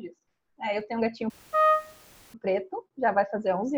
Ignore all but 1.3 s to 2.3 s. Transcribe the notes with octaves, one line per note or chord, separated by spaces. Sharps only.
D#5